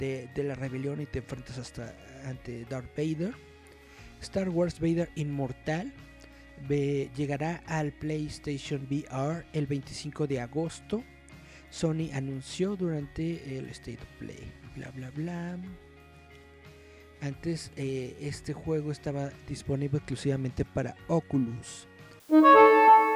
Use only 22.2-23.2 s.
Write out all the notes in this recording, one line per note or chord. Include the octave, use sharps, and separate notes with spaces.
D#4
C#5
A4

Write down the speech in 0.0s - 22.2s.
la rebelión y te enfrentas hasta ante Darth Vader. Star Wars Vader Inmortal llegará al PlayStation VR el 25 de agosto. Sony anunció durante el State of Play. Bla bla bla. Antes eh, este juego estaba disponible exclusivamente para Oculus.